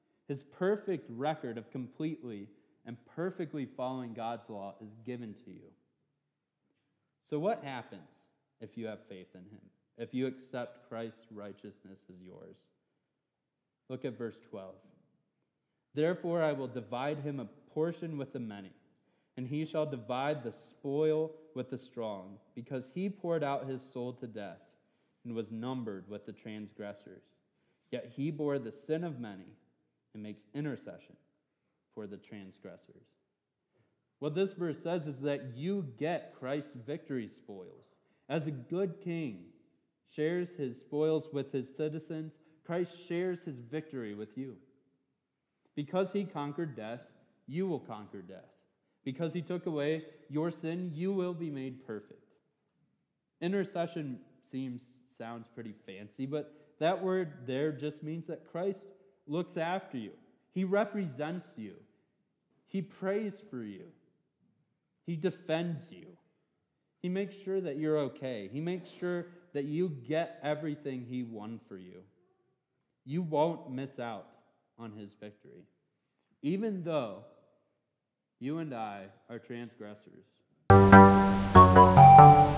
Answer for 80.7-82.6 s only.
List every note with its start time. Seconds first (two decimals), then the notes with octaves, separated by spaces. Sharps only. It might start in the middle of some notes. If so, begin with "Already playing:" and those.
Already playing: G2 G3
80.92 G2 G3
81.55 F#2 F#3 C#6
81.76 F#2 F#3 B5
81.97 C#3 G5
82.18 D3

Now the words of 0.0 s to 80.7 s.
his perfect record of completely and perfectly following God's law is given to you. So, what happens if you have faith in him? If you accept Christ's righteousness as yours? Look at verse 12. Therefore, I will divide him a portion with the many, and he shall divide the spoil with the strong, because he poured out his soul to death and was numbered with the transgressors. Yet he bore the sin of many and makes intercession for the transgressors. What this verse says is that you get Christ's victory spoils. As a good king shares his spoils with his citizens, Christ shares his victory with you. Because he conquered death, you will conquer death. Because he took away your sin, you will be made perfect. Intercession seems sounds pretty fancy, but that word there just means that Christ looks after you. He represents you. He prays for you. He defends you. He makes sure that you're okay. He makes sure that you get everything he won for you. You won't miss out on his victory. Even though you and I are transgressors,